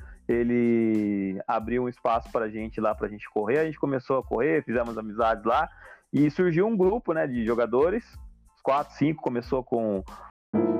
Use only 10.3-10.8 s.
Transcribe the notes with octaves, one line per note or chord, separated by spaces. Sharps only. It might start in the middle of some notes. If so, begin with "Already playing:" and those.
G#2 F3 A#3 E4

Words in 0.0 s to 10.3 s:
Ele abriu um espaço pra gente lá pra gente correr. A gente começou a correr, fizemos amizades lá. E surgiu um grupo, né, de jogadores, quatro, cinco, começou com